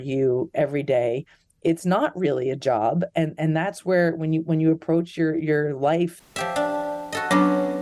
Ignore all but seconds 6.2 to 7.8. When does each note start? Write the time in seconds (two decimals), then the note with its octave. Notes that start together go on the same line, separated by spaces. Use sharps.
6.36 F3 G4 E5
6.56 D4
7.12 F#4 A4 D#5
7.31 F#3 B3 C#4 D4 D6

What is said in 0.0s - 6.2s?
you every day it's not really a job. And and that's where when you when you approach your your life